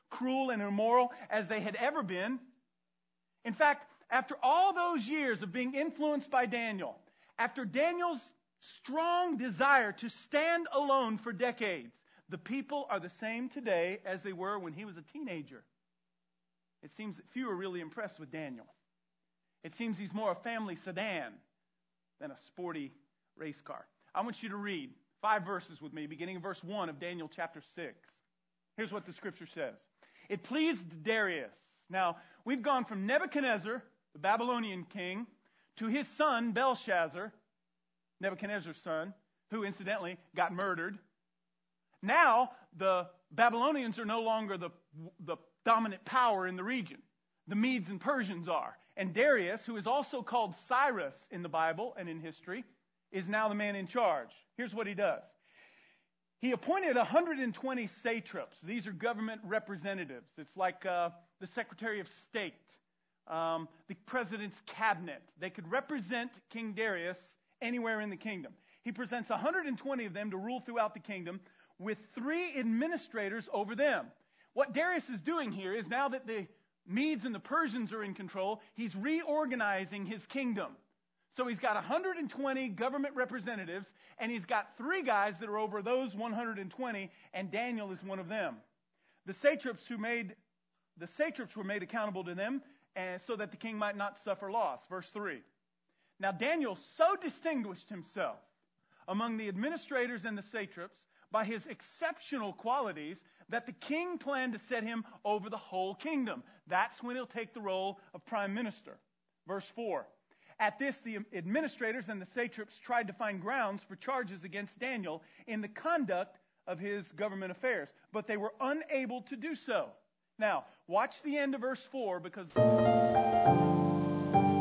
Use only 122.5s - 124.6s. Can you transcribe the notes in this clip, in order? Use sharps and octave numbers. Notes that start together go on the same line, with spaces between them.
A#2 A3 D#5
D#5
F5
F5
G5
F5
G2 D3 F3 G5
G2 D3 G3 G5